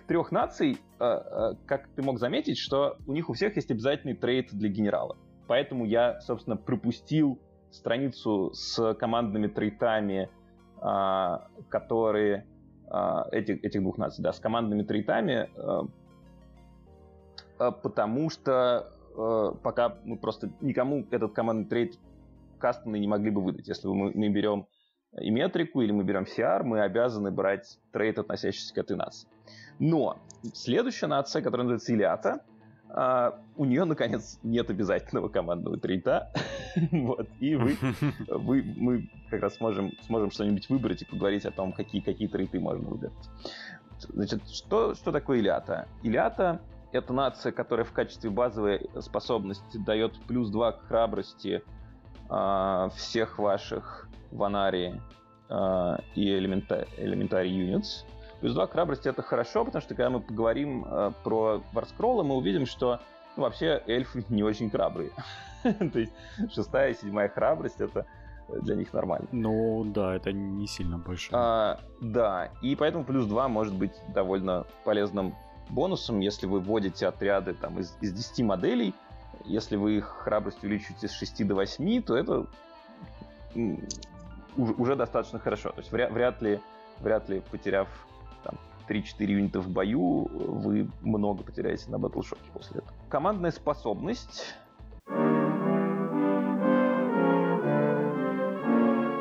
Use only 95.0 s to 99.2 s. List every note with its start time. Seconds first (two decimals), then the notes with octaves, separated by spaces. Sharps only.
95.09 D#3 G3 A#3 D4 C#5
95.59 E3 G3 B3
96.09 G3 B3 D4
96.60 E3 G3 B3 D4 C5
97.10 F3 G#3 C#4 A#4
97.61 D3 F3 A3 B4
98.10 G3 C4 C5
98.61 D3 F3 A#3 C#4 C#5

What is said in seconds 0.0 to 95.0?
трех наций, как ты мог заметить, что у них у всех есть обязательный трейд для генерала. Поэтому я, собственно, пропустил страницу с командными трейтами, которые этих, этих двух наций, да, с командными трейтами, Э, потому что пока мы просто никому этот командный trait кастомный не могли бы выдать. Если мы, мы берем Ymetrica, или мы берем CR, мы обязаны брать trait, относящийся к этой нации. Но следующая нация, которая называется Iliatha, у нее, наконец, нет обязательного командного trait а. вот, и вы, вы, мы как раз сможем, сможем что-нибудь выбрать и поговорить о том, какие, какие trait ы можно выбрать. Значит, что, что такое Илиата? Илиата— это нация, которая в качестве базовой способности дает плюс 2 к храбрости э, всех ваших ванари э, и элементарий юнитс. Плюс 2 к храбрости— это хорошо, потому что когда мы поговорим э, про варскроллы, мы увидим, что ну, вообще эльфы не очень храбрые. То есть шестая и седьмая храбрость— это для них нормально. Ну да, это не сильно больше. А, да, и поэтому плюс 2 может быть довольно полезным бонусом, если вы вводите отряды там, из, из 10 моделей. Если вы их храбрость увеличиваете с 6 до 8, то это уже, уже достаточно хорошо. То есть вряд, вряд, ли, вряд ли потеряв там, 3-4 юнита в бою, вы много потеряете на батлшоке после этого. Командная способность.